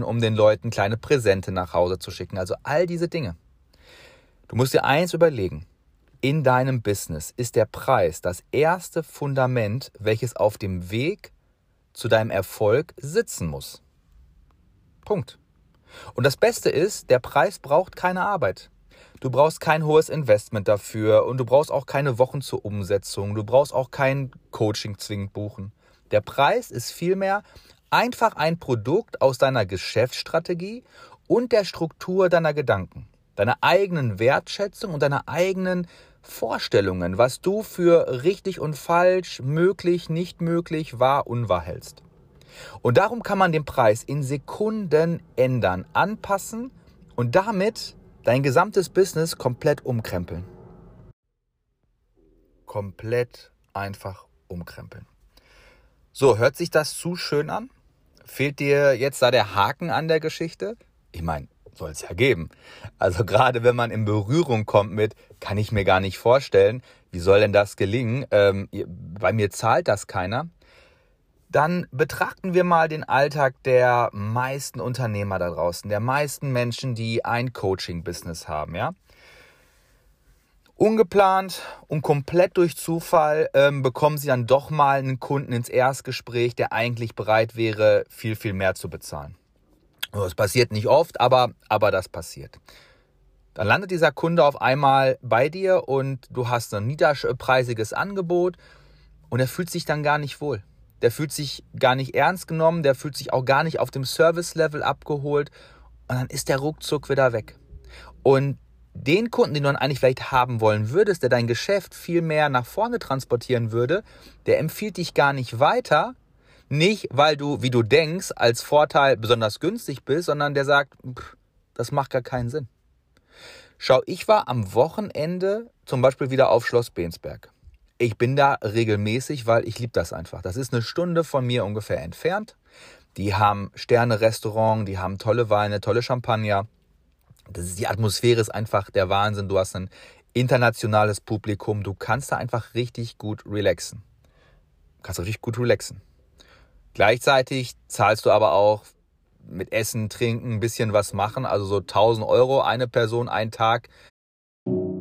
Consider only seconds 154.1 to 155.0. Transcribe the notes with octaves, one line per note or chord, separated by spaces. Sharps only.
F#2 D#3 F#3